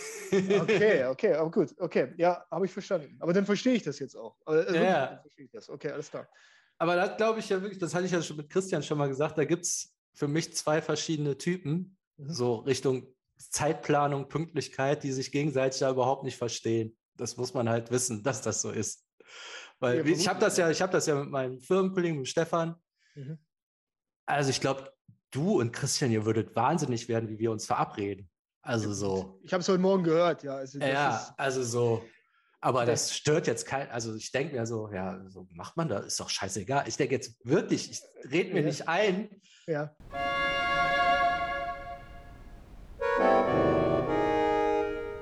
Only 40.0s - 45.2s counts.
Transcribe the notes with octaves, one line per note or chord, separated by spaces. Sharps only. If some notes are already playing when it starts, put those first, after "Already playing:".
C#5 F5
A#4 B4 C#5
G3 B3 C4 E4 A4 C#5
E2 A2 C3 D#3 F#4 D5
D#4 G#4 A#4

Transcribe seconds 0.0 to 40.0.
okay, okay, aber gut, okay, ja, habe ich verstanden. Aber dann verstehe ich das jetzt auch. Also, ja, dann verstehe ich das. Okay, alles klar. Aber das glaube ich ja wirklich, das hatte ich ja schon mit Christian schon mal gesagt, da gibt es für mich zwei verschiedene Typen, mhm. so Richtung Zeitplanung, Pünktlichkeit, die sich gegenseitig da überhaupt nicht verstehen. Das muss man halt wissen, dass das so ist. Weil ja, ich habe das ja, ich habe das ja mit meinem Firmenkollegen, mit Stefan. Mhm. Also ich glaube, du und Christian, ihr würdet wahnsinnig werden, wie wir uns verabreden. Also so. Ich habe es heute Morgen gehört, ja. Also ja, also so. Aber das stört jetzt kein, also ich denke mir so, ja, so macht man das, ist doch scheißegal. Ich denke jetzt wirklich, ich rede mir ja. nicht ein. Ja.